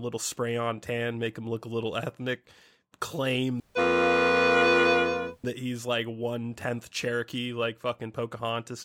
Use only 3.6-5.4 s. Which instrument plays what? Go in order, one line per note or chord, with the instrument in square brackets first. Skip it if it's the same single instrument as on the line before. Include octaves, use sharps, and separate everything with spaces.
[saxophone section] F2 A#3 F4 B4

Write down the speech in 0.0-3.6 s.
little spray on tan, make him look a little ethnic, claim